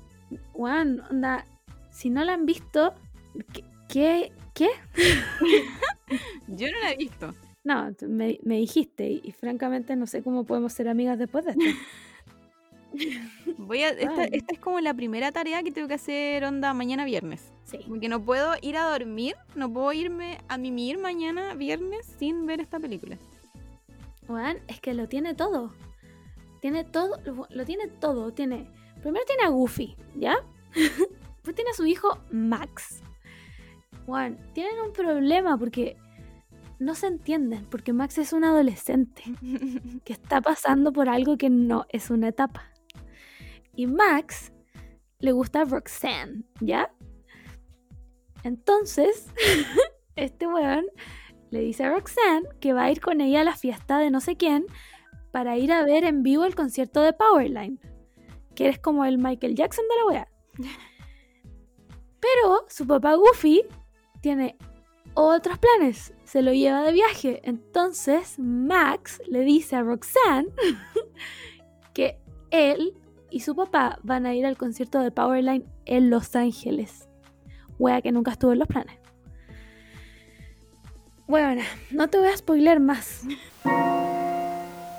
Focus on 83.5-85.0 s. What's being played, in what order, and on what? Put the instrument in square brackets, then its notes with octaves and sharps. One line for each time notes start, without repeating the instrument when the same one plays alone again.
[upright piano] F3 B4 [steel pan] C#4 A#5 C#6 [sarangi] F5